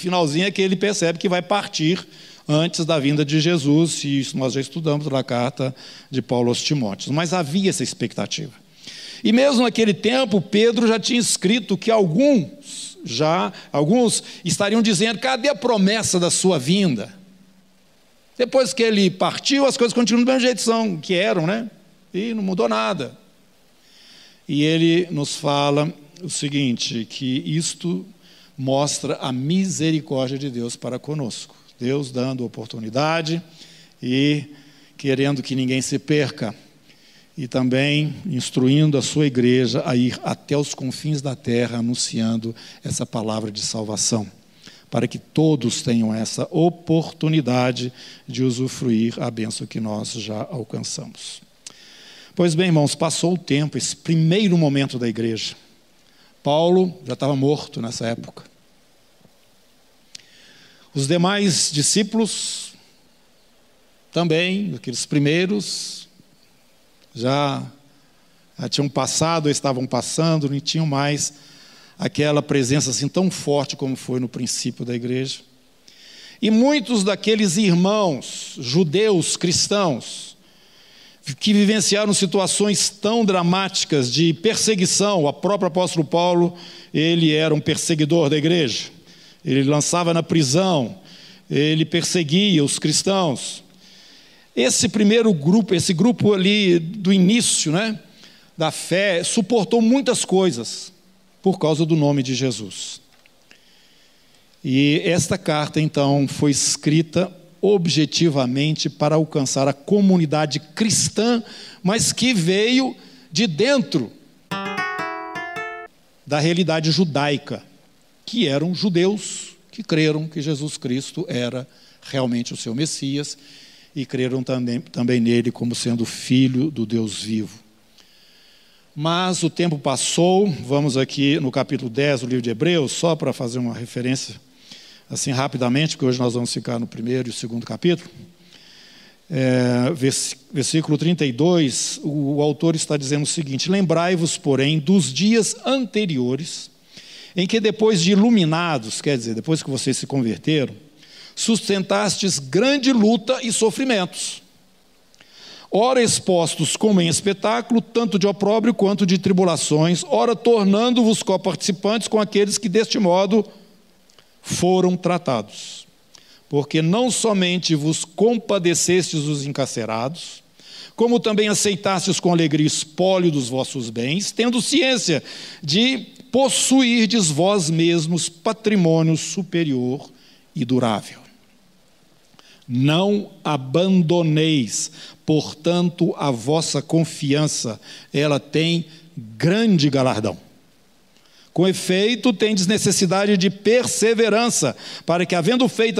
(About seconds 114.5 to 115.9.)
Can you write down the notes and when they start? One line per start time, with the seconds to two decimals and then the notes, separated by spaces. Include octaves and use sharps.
114.51 G3
114.65 G#4
114.77 F#4
114.99 E4
115.35 F4
115.56 A4